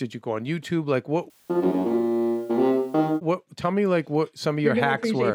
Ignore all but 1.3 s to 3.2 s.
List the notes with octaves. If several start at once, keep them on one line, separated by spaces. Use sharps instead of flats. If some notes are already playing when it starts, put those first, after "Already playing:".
F3
F#2
F#2
A#2
A#2
C3
D#3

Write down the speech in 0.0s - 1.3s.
Did you go on YouTube? Like, what?